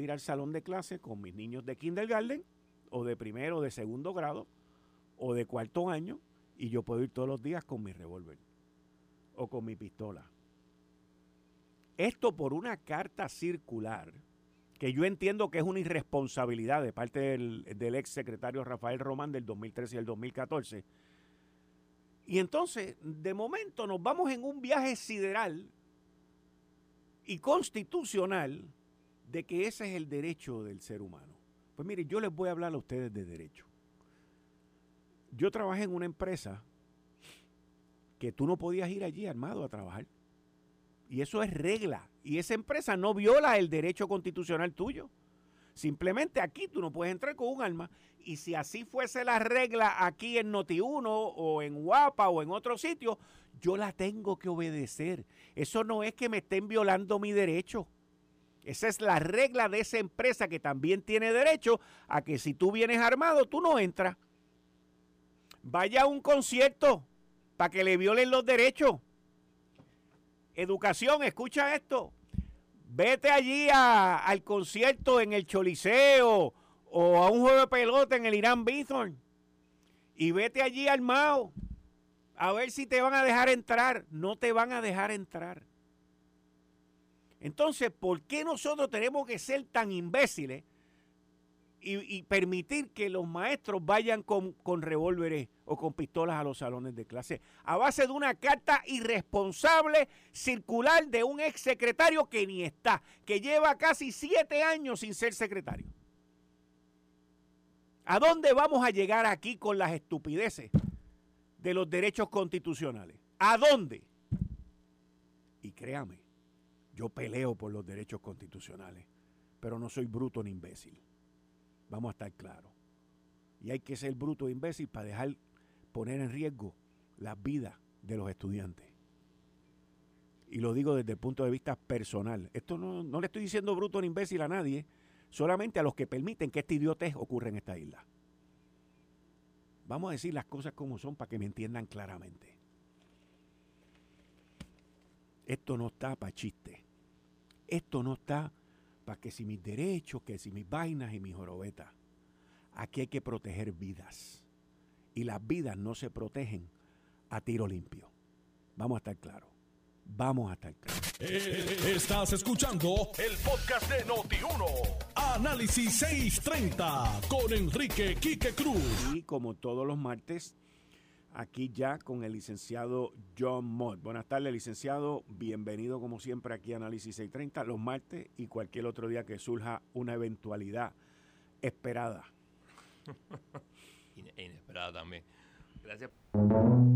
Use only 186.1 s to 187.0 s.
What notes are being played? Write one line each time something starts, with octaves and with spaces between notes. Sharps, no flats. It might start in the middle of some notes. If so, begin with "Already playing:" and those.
G#2
A2
A#2
B2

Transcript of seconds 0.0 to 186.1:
ir al salón de clase con mis niños de kindergarten o de primero o de segundo grado o de cuarto año y yo puedo ir todos los días con mi revólver o con mi pistola. Esto por una carta circular que yo entiendo que es una irresponsabilidad de parte del, del ex secretario Rafael Román del 2013 y el 2014. Y entonces, de momento, nos vamos en un viaje sideral y constitucional de que ese es el derecho del ser humano. Pues mire, yo les voy a hablar a ustedes de derecho. Yo trabajé en una empresa que tú no podías ir allí armado a trabajar. Y eso es regla. Y esa empresa no viola el derecho constitucional tuyo. Simplemente aquí tú no puedes entrar con un arma. Y si así fuese la regla aquí en Noti1 o en Guapa o en otro sitio, yo la tengo que obedecer. Eso no es que me estén violando mi derecho. Esa es la regla de esa empresa que también tiene derecho a que si tú vienes armado, tú no entras. Vaya a un concierto para que le violen los derechos. Educación, escucha esto. Vete allí al concierto en el Choliseo o a un juego de pelota en el Irán Bithorn y vete allí armado a ver si te van a dejar entrar. No te van a dejar entrar. Entonces, ¿por qué nosotros tenemos que ser tan imbéciles y, permitir que los maestros vayan con, con revólveres o con pistolas a los salones de clase, a base de una carta irresponsable circular de un ex secretario que ni está, que lleva casi siete años sin ser secretario. ¿A dónde vamos a llegar aquí con las estupideces de los derechos constitucionales? ¿A dónde? Y créame, yo peleo por los derechos constitucionales, pero no soy bruto ni imbécil. Vamos a estar claros. Y hay que ser bruto e imbécil para dejar poner en riesgo la vida de los estudiantes. Y lo digo desde el punto de vista personal. Esto no, no le estoy diciendo bruto ni imbécil a nadie, solamente a los que permiten que este idiotez ocurra en esta isla. Vamos a decir las cosas como son para que me entiendan claramente. Esto no está para chiste. Esto no está que si mis derechos, que si mis vainas y mis jorobetas. Aquí hay que proteger vidas. Y las vidas no se protegen a tiro limpio. Vamos a estar claros. Vamos a estar claros. Eh, estás escuchando el podcast de Noti1. Análisis 630 con Enrique Quique Cruz. Y como todos los martes, aquí ya con el licenciado John Mott. Buenas tardes, licenciado. Bienvenido como siempre aquí a Análisis 630 los martes y cualquier otro día que surja una eventualidad esperada. Inesperada también. Gracias